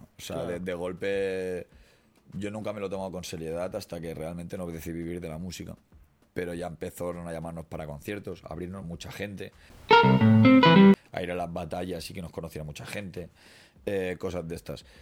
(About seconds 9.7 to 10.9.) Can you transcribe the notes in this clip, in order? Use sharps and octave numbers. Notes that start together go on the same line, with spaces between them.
A4 A#4
C2
A2
C4
E3 B4
G3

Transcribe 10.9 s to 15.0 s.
a ir a las batallas y que nos conociera mucha gente, eh, cosas de estas.